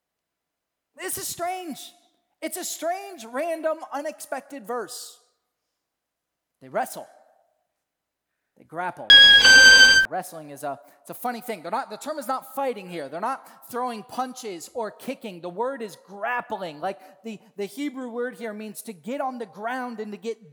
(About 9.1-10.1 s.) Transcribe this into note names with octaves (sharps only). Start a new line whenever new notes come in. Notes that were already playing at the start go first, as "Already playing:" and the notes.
Already playing: G#6
G6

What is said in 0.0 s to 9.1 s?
This is strange. It's a strange, random, unexpected verse. They wrestle. They grapple.